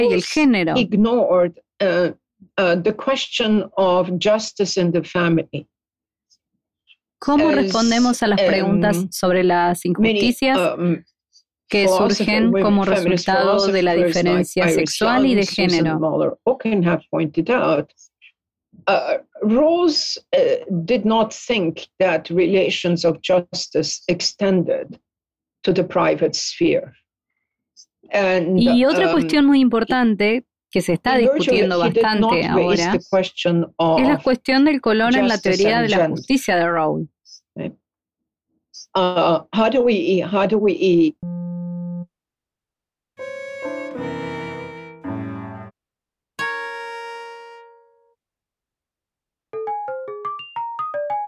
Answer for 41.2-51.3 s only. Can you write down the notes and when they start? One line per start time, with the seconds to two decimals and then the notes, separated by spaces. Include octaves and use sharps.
41.23 F3
43.19 C5 C#5
43.62 D4 E4 C5
43.95 F1 F#2 E3 B3 A#4
45.04 F#2 A2 G3
46.39 A#4 C#5
49.53 A4
49.67 G#5
49.88 C5
50.08 G#4
50.25 D6
50.39 F7
50.56 A#5
50.79 D#6
50.94 D5
51.10 G#5